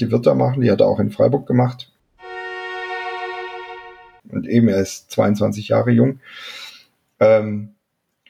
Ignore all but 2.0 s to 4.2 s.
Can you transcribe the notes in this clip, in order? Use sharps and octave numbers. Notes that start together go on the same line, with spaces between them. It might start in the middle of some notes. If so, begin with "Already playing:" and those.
F#4 A#4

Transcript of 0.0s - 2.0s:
die wird er machen. Die hat er auch in Freiburg gemacht.